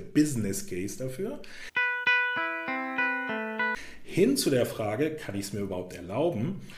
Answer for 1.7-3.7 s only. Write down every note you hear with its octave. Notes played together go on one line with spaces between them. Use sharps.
B4
B4
E4
C4
B4
A3
B4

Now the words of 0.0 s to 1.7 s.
Business Case dafür,